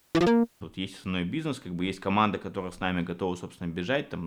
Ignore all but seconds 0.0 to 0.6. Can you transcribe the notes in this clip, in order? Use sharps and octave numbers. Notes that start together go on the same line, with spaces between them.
E3
F3
A#3